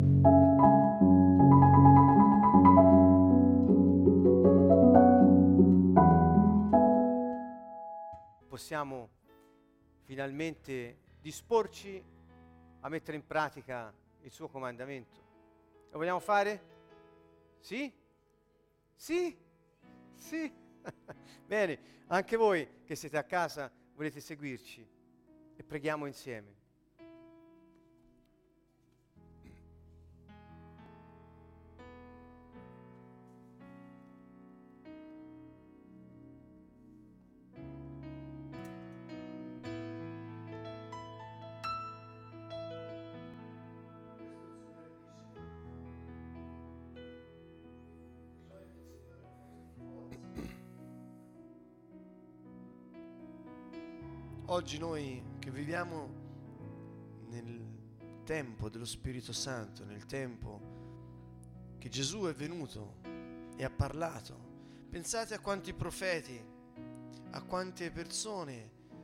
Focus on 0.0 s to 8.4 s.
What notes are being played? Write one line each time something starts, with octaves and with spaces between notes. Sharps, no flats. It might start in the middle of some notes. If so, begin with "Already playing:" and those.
Already playing: F#1
C#3 E5 G#5
B5
G#3 E5 G#5
F#2
F#1 G#5
B5
G#5
C#3 B5
G#5
B5
G#5
G#3 B5
G#5
B5
F#2 G#5
B5
E5 G#5
F#2
B3
F#2 G#4
F#3 G#4
F#4 B4
F#2 G#4 C#5
C#5
B4 E5
B3
C#5 F#5
F#2
F#3
E2 F#5 B5
G#3
B3 E5 G#5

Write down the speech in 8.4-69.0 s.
possiamo finalmente disporci a mettere in pratica il suo comandamento. Lo vogliamo fare? Sì? Sì? Sì? Bene, anche voi che siete a casa volete seguirci e preghiamo insieme. Oggi noi che viviamo nel tempo dello Spirito Santo, nel tempo che Gesù è venuto e ha parlato, pensate a quanti profeti, a quante persone